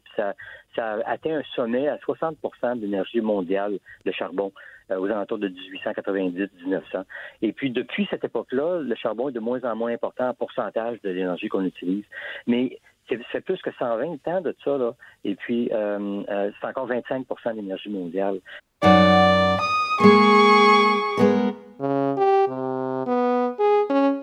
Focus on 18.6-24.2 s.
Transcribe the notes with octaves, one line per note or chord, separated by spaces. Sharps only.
F#2 D#4 D5 F#5
D#6
G#3 A#3 G#4 C#6
G#3 B3 A#4
C#3
G4
C3
B3
G#4
C#4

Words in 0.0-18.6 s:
Puis ça, ça a atteint un sommet à 60 de l'énergie mondiale, le charbon. Euh, aux alentours de 1890-1900. Et puis, depuis cette époque-là, le charbon est de moins en moins important en pourcentage de l'énergie qu'on utilise. Mais c'est plus que 120 ans de ça, là. Et puis, euh, euh, c'est encore 25% de l'énergie mondiale.